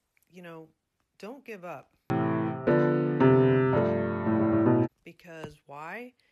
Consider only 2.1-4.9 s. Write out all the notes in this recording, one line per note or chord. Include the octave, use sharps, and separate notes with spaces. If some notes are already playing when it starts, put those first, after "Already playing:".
Already playing: A2 C3 E3 A3
D3 F3 B3 D4
C3
G2 F3 A3
A2
A2
A2
B2